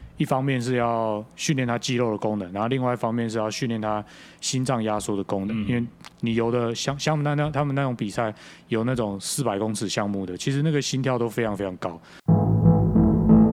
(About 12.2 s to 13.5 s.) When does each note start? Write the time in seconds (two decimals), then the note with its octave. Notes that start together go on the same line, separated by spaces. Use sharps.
12.28 G#2 E3
12.45 A1
12.62 G#2 E3
12.79 G#1
12.95 F#2 E3 A3
13.12 G#1
13.29 E3 A3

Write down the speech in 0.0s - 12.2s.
一方面是要训练他肌肉的功能，然后另外一方面是要训练他心脏压缩的功能。嗯、因为你游的像像那那他们那种比赛，有那种四百公尺项目的，其实那个心跳都非常非常高，